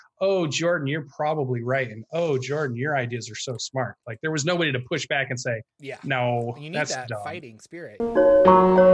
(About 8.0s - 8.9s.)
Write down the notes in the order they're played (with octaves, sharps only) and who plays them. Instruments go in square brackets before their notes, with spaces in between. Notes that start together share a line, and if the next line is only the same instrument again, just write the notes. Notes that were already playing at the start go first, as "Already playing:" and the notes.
Already playing: [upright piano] A#3
[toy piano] D#4 F#4 C#5
[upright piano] F#3 [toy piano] A#4 F#5 A#5 C#6
[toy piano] C#5 F#5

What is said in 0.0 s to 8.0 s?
"Oh, Jordan, you're probably right," and "Oh, Jordan, your ideas are so smart." Like there was nobody to push back and say, Yeah. "No, You need that's that dumb." fighting spirit.